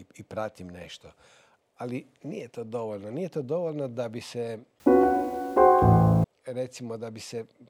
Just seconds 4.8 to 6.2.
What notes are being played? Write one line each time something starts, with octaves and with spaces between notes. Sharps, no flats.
C#4 F4 F#4 B4
F#5
F#4 G#4 C5 F#5 G5 C6
A1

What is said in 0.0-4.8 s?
i pratim nešto. Ali nije to dovoljno. Nije to dovoljno da bi se,